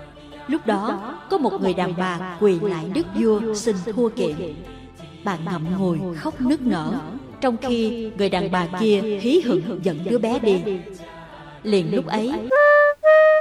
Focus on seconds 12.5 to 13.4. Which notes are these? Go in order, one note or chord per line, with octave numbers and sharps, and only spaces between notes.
C5
D5
D#5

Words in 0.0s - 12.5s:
Lúc đó, có một người đàn bà quỳ lại đức vua xin thua kiện. Bà ngậm ngùi, khóc nức nở, trong khi người đàn bà kia hí hửng dẫn đứa bé đi liền lúc ấy